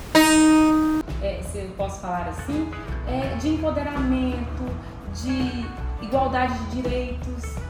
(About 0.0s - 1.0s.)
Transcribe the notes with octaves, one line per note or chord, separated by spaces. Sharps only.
D#4